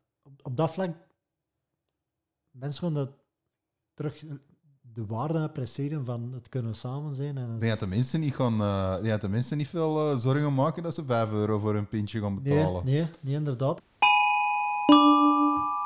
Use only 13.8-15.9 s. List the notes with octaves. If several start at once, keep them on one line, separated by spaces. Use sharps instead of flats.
G#5 B5 D#7
D4 B5 D6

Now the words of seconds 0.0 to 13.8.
op, op dat vlak, mensen gaan dat terug de waarde appreciëren van het kunnen samen zijn. En denk dat de mensen niet, gaan, ik denk dat de mensen niet veel eh, zorgen maken dat ze 5 euro voor een pintje gaan betalen. nee, nee, nee, inderdaad.